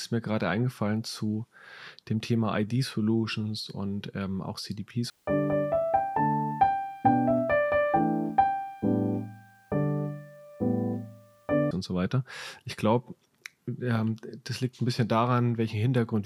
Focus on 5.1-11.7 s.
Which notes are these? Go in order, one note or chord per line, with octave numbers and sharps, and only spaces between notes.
D3 G3 D4 D5
D5
E5
G5
D3 A3 D4 A5
G5
B2 B3 D4 G5
E5
D5
D5
E3 A3 D4 G5
G5
A2 G3 B3 D4
D3 G3 D4 D5
A2 G3 B3
D3 B3 D4 D5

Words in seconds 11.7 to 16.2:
und so weiter. Ich glaube, ähm, das liegt ein bisschen daran, welchen Hintergrund